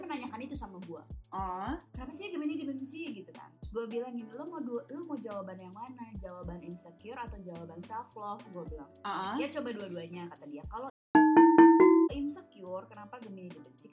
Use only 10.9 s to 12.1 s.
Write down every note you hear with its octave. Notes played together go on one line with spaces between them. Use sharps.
D#4
E4
E4
F#4